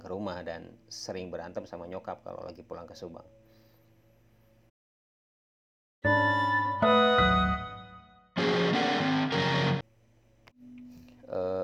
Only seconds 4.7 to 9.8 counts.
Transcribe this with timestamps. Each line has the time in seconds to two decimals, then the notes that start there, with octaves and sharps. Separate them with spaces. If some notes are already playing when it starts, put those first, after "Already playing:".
6.05 G#2 C#4 D4 B5 A6
6.82 A3 B4 D#5 E5 F#5 D#6
7.18 D1 G#1 F#3 F#6 B6
8.37 F3 C#4 F#4 G#4 C5
8.73 A3 C4 D4 A#4 F#5
9.00 D#3 C4
9.32 F#2 C#3 F3 A#4 A#5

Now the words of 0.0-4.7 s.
ke rumah dan sering berantem sama nyokap kalau lagi pulang ke Subang.